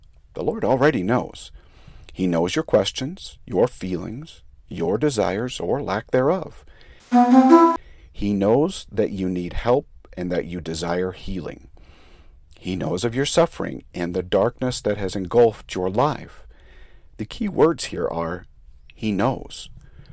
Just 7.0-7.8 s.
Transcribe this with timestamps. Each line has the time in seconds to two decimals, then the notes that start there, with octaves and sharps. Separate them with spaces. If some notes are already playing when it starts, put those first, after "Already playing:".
7.12 B3
7.31 C4
7.50 E4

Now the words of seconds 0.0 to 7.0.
The Lord already knows. He knows your questions, your feelings, your desires, or lack thereof.